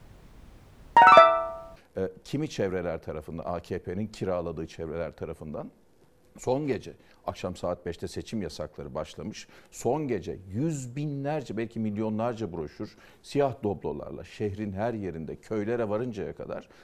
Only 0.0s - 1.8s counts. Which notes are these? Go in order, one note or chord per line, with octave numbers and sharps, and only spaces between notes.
A#5
F#5
E6
D6
E5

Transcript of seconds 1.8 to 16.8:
e, kimi çevreler tarafından, AKP'nin kiraladığı çevreler tarafından son gece Akşam saat 5'te seçim yasakları başlamış. Son gece yüz binlerce belki milyonlarca broşür siyah doblolarla şehrin her yerinde köylere varıncaya kadar